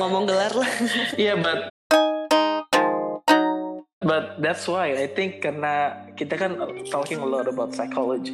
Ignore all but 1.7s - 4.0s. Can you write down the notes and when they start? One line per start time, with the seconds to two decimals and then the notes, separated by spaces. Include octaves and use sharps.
1.91 D#4 G#5
2.31 G#3 D#4
2.73 D#3 F3 G#3
3.28 F#3 D#4 A#5